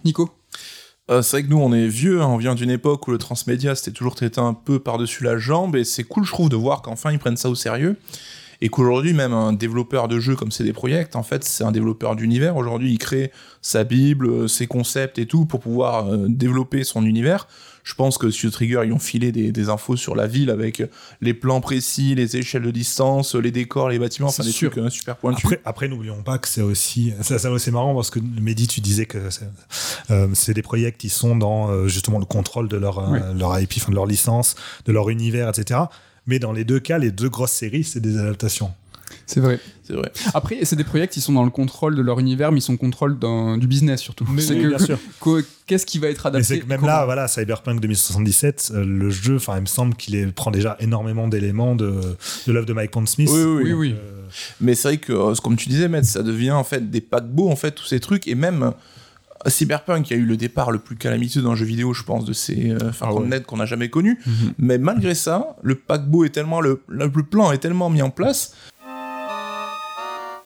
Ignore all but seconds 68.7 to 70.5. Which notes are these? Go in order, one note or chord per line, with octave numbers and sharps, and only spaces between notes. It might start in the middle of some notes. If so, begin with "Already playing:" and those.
C4 D#5 A5
G#3 D5 D#6
F#4 D5 F5 A#5